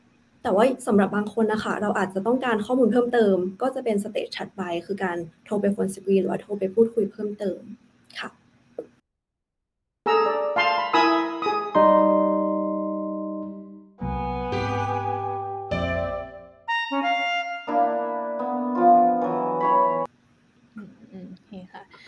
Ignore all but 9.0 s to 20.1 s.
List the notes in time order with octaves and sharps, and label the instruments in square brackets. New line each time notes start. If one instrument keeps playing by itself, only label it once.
[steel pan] G#4 A4 A#5 E6
D5
F5 A5 C6
B5
E4 A#4 G#5 B5 D#6 E6
G#4 D#6
[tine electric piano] G3 D#4 C6
[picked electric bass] C2 F#3 A#3 [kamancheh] B3 G#5
[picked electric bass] G#2 C4 [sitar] G4
[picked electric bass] A#1 F2 A#2 [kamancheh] C4 E5 [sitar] D5
[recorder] A#5
C#4
F5
[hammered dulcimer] A#3 D4 E4
B3
F3 F4
E3 F#3
E3 C#5 B5